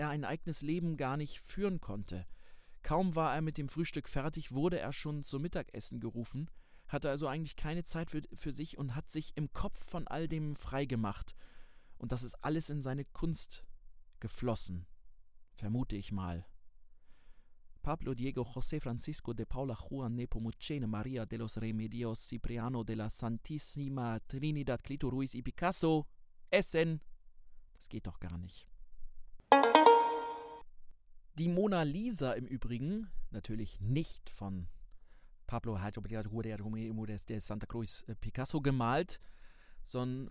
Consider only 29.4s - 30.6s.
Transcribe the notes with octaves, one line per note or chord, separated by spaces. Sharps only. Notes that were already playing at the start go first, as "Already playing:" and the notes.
C#4
A#3
D#4
A#4